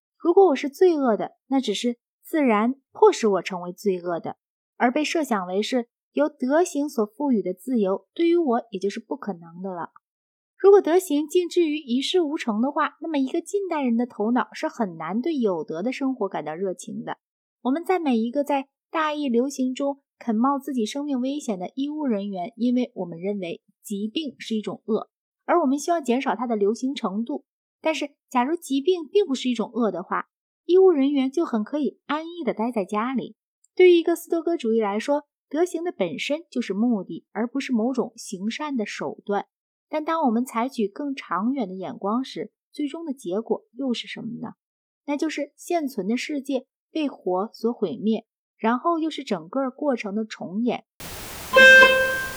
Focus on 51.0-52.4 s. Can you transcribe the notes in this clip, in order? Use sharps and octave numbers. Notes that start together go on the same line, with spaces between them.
C5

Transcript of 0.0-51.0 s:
如果我是罪恶的，那只是自然迫使我成为罪恶的，而被设想为是由德行所赋予的自由，对于我也就是不可能的了。如果德行尽至于一事无成的话，那么一个近代人的头脑是很难对有德的生活感到热情的。我们在每一个在大义流行中肯冒自己生命危险的医务人员，因为我们认为。疾病是一种恶，而我们希望减少它的流行程度。但是，假如疾病并不是一种恶的话，医务人员就很可以安逸地待在家里。对于一个斯多哥主义来说，德行的本身就是目的，而不是某种行善的手段。但当我们采取更长远的眼光时，最终的结果又是什么呢？那就是现存的世界被火所毁灭，然后又是整个过程的重演。